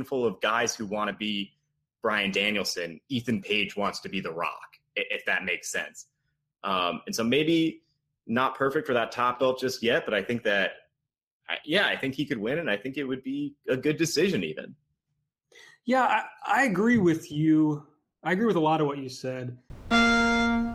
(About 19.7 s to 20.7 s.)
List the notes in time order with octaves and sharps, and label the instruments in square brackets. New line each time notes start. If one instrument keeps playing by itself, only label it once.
[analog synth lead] A#3 [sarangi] F5